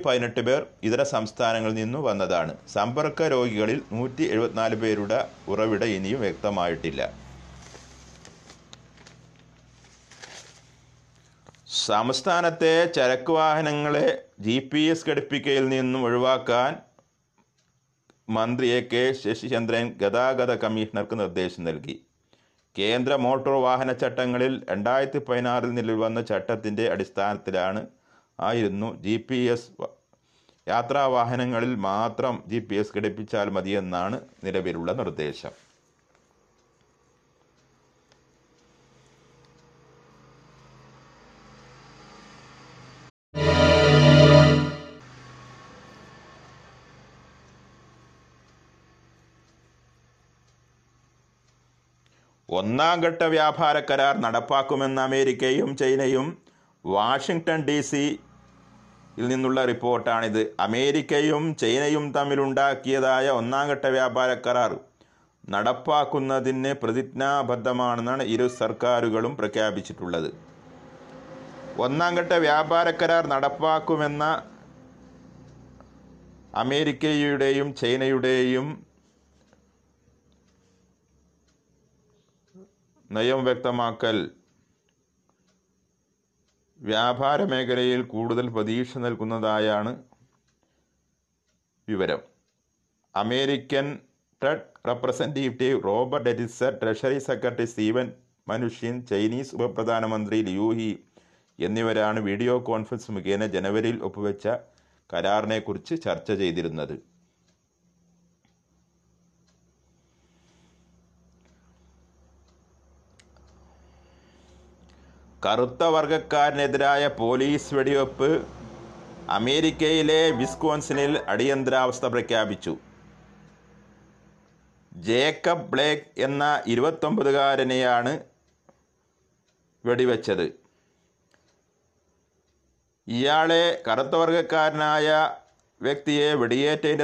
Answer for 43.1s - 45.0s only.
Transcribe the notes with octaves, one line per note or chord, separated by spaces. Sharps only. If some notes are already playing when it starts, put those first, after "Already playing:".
E2 D3 D5 D#5 B5 F6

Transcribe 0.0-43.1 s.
പതിനെട്ട് പേർ ഇതര സംസ്ഥാനങ്ങളിൽ നിന്നും വന്നതാണ്. സമ്പർക്ക രോഗികളിൽ നൂറ്റി എഴുപത്തിനാല് പേരുടെ ഉറവിട ഇനിയും വ്യക്തമായിട്ടില്ല. സംസ്ഥാനത്തെ ചരക്ക് വാഹനങ്ങളെ ജി പി എസ് ഘടിപ്പിക്കയിൽ നിന്നും ഒഴിവാക്കാൻ മന്ത്രി എ കെ ശശിചന്ദ്രൻ ഗതാഗത കമ്മീഷണർക്ക് നിർദ്ദേശം നൽകി. കേന്ദ്ര മോട്ടോർ വാഹന ചട്ടങ്ങളിൽ രണ്ടായിരത്തി പതിനാറിൽ നിലവിൽ വന്ന ചട്ടത്തിന്റെ അടിസ്ഥാനത്തിലാണ് ആയിരുന്നു ജി പി എസ് യാത്രാ വാഹനങ്ങളിൽ മാത്രം ജി പി എസ് ഘടിപ്പിച്ചാൽ മതിയെന്നാണ് നിലവിലുള്ള നിർദ്ദേശം.